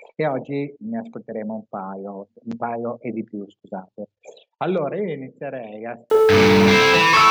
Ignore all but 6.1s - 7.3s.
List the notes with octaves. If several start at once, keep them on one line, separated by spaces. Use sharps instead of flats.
A4
G2 A#2
C4 E4
E3
E4 A4 C#6 E6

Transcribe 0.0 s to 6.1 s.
E oggi ne ascolteremo un paio, un paio e di più, scusate. Allora, io inizierei a,